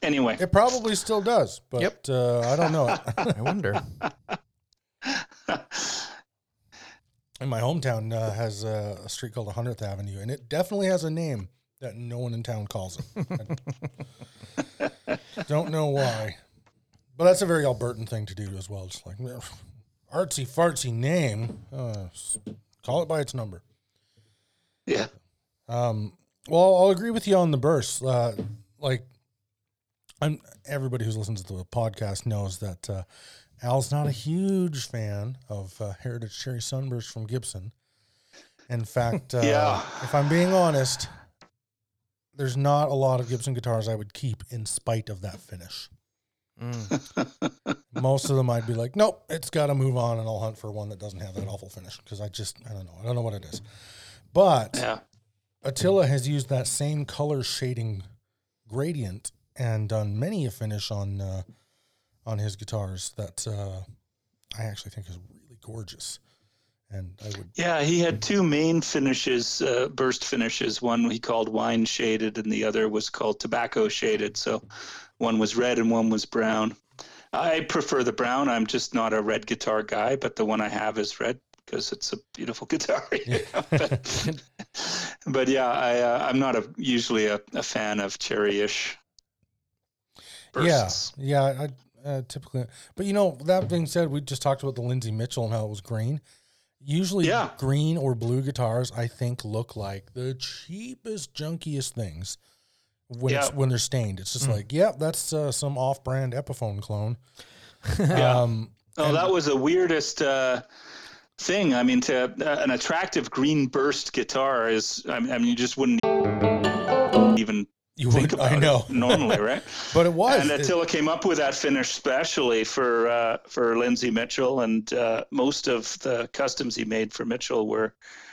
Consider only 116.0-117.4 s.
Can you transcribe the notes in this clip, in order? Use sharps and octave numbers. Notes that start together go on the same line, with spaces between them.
A3 G4
G#2
G#2 A3
F#3 D5 A5
C4 A4 F#5
A2 B3 F#4 D#5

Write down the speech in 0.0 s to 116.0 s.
anyway. It probably still does, but Yep. uh, I don't know. I wonder. and my hometown uh, has uh, a street called 100th Avenue, and it definitely has a name that no one in town calls it. Don't know why, but that's a very Albertan thing to do as well. Just like artsy fartsy name, uh, call it by its number. yeah. Um, well, I'll agree with you on the burst. Uh, like, I'm everybody who's listened to the podcast knows that uh, Al's not a huge fan of uh, Heritage Cherry Sunburst from Gibson. In fact, uh, Yeah. if I'm being honest, there's not a lot of Gibson guitars I would keep in spite of that finish. Mm. Most of them I'd be like, nope, it's got to move on, and I'll hunt for one that doesn't have that awful finish because I just I don't know, I don't know what it is. But Yeah. Attila has used that same color shading gradient and done many a finish on uh, on his guitars that uh, I actually think is really gorgeous. And I would Yeah, he had two main finishes, uh, burst finishes. One he called wine shaded, and the other was called tobacco shaded. So one was red and one was brown. I prefer the brown. I'm just not a red guitar guy, but the one I have is red because it's a beautiful guitar. you know, but, but yeah, I, uh, I'm not a, usually a, a fan of cherry-ish bursts. yeah yeah I uh, typically but you know that being said we just talked about the Lindsay Mitchell and how it was green. Usually Yeah. green or blue guitars I think look like the cheapest junkiest things when it's Yeah. when they're stained. It's just like, yep, that's uh, some off-brand Epiphone clone. Yeah. Um, Oh, that was the weirdest uh, thing. I mean, to uh, an attractive green burst guitar is, I mean, you just wouldn't